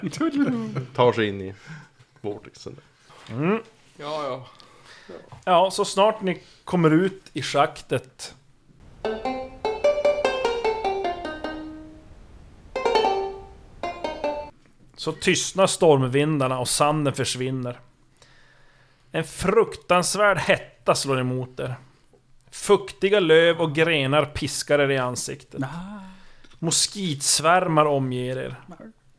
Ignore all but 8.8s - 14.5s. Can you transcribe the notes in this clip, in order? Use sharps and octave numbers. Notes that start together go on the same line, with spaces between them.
A3
C4
A4
D5
D5
C5
A#4
A4
G4
F4
D#4
D#4
C5
A#4
A4
G4
F4
D#4
D4